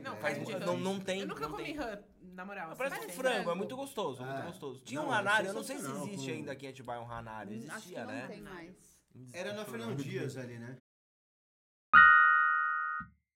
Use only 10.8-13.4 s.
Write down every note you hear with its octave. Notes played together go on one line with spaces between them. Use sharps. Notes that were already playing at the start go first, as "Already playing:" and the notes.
D#6 F6 F#6 A#6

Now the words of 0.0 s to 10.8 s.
Não, é, faz Faz, de rã. não, não tem. Eu nunca não comi rã, na moral. Parece assim. um Parece frango, é frango. muito gostoso, muito É. gostoso. Tinha Não, um é ranário, eu não sei se existe com- ainda aqui em Atibaia um ranário. Acho que Existia, não né? tem mais. Era na Fernão Dias ali, né?